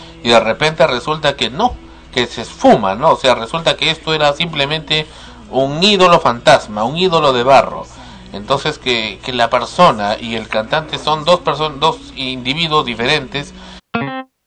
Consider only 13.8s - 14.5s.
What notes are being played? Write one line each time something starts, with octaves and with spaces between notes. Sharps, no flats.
A#3
C#3
C4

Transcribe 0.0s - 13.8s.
y de repente resulta que no, que se esfuma, ¿no? O sea, resulta que esto era simplemente un ídolo fantasma, un ídolo de barro. Entonces que, que la persona y el cantante son dos personas, dos individuos diferentes